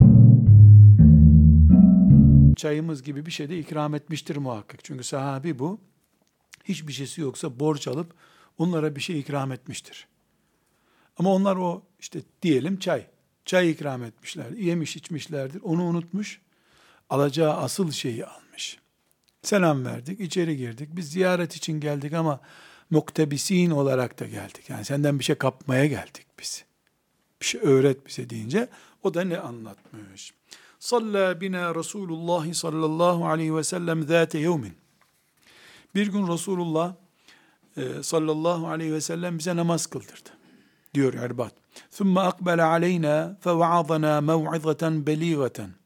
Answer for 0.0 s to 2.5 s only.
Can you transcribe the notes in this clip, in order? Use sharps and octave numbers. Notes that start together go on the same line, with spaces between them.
A#2 C#3 F#3 A3
G#2
D#2 E3 A3
F#3 G#3 B3
D1 C#3 A3